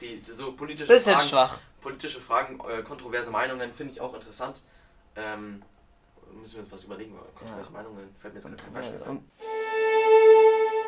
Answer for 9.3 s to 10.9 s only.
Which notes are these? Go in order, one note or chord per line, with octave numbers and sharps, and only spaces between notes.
A4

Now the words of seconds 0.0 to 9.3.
Die so politische bisschen Fragen, schwach. politische Fragen, äh, kontroverse Meinungen finde ich auch interessant. Ähm, müssen wir uns was überlegen, weil kontroverse Meinungen fällt mir jetzt gerade kein Beispiel ein.